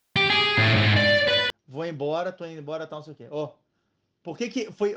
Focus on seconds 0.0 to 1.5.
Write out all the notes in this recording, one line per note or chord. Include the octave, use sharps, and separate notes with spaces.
G4
G#4
A2
G#2
D5
B4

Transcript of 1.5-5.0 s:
Vou embora, tô indo embora, tal, não sei o quê. Ó, oh, por que que foi...